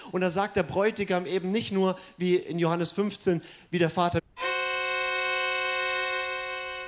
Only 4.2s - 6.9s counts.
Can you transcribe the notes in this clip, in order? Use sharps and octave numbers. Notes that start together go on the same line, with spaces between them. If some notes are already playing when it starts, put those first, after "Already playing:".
F#4 C5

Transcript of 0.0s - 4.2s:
Und da sagt der Bräutigam eben nicht nur wie in Johannes 15, wie der Vater